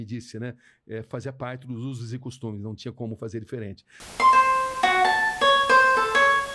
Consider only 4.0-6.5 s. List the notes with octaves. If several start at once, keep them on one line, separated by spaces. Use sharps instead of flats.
C6
C5
F#4
A5
C#5
C5
A4
C#5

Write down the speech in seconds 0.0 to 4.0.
me disse, né? é, fazia parte dos usos e costumes, não tinha como fazer diferente.